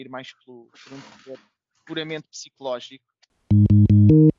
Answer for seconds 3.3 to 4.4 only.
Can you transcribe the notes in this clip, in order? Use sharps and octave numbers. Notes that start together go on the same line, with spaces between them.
G#2
G#2
G#2
D#3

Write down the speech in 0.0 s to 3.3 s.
ir mais pelo, por um poder puramente psicológico que